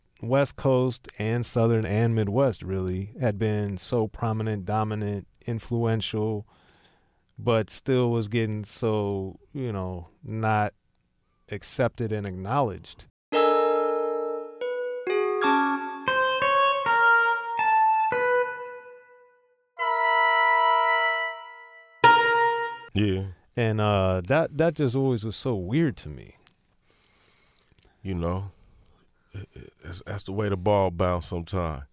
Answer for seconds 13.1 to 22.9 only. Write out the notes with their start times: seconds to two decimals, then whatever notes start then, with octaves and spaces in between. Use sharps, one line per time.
13.32 D4 A4 A#4 D#5 G#5 E6
14.61 B4
15.07 F#4 G#4
15.42 C#4 A5 C#6 D6 F6 G#6
16.08 C5
16.42 C#5
16.86 A#4
17.59 A5
18.12 B4
19.79 A#4 E5 B5
22.04 A#4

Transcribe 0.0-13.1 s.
West Coast and Southern and Midwest really had been so prominent, dominant, influential, but still was getting so, you know, not accepted and acknowledged.